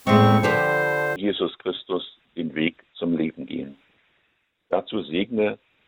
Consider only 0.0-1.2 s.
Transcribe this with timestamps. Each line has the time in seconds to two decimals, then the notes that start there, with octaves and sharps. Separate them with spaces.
0.07 E2 A2 G#3 C4 C#6
0.43 D3 F3 G4 B4 C5